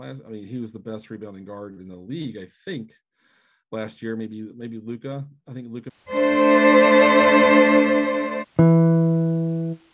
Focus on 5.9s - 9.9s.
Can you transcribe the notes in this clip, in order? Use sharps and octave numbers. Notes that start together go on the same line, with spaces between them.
A3 D4 C5
E3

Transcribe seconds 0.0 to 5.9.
last. I mean, he was the best rebounding guard in the league, I think, last year. Maybe maybe Luka. I think Luka